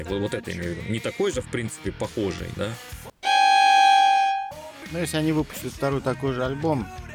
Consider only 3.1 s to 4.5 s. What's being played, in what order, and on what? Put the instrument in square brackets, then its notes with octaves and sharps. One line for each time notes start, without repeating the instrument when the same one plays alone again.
[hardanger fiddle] G5 G#5